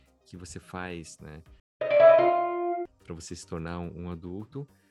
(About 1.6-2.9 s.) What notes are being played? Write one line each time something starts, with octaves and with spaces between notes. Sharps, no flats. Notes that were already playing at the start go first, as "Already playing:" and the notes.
D#5
D5
E4
D#5
F4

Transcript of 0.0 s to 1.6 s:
que você faz, né,